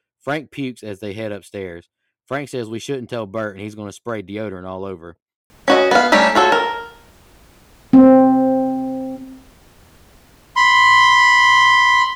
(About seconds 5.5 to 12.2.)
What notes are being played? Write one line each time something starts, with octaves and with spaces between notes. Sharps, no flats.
C#4 F#4 D#5
B3 F5
G3 A3 C#4 G4 A#5
F4 F#4 A4 C#5
A#4
C4
B5 C6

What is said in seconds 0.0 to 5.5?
Frank pukes as they head upstairs. Frank says we shouldn't tell Bert and he's going to spray deodorant all over.